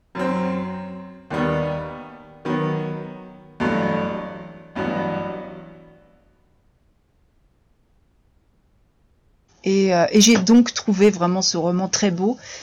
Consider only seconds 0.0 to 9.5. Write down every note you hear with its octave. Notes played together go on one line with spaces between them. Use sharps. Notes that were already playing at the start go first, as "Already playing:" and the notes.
F#2 F#3 C4
D#2 D#3 G3 B3
D#3 F#3 B3
A1 G2 F#3 A3
A1 G2 F#3 B3 F#4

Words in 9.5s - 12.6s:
Et, euh, et j'ai donc trouvé vraiment ce roman très beau